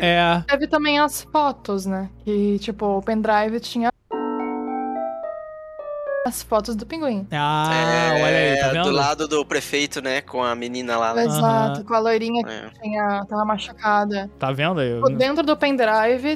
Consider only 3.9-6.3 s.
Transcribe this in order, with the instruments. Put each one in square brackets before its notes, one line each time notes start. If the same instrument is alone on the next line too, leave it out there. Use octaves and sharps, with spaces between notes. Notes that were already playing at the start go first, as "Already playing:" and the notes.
[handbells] B3 D4 F4 A4 A#5
F#5
G5
E5
D#5
D5
C#5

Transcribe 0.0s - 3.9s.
né? É. Teve também as fotos, né? Que, tipo, o pendrive tinha